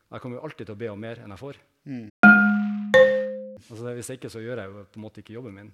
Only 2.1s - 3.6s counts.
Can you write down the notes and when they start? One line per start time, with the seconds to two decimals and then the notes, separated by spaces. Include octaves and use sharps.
2.23 G#3
2.94 C5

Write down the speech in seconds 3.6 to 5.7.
Altså hvis jeg ikke, så gjør jeg jo på en måte ikke jobben min.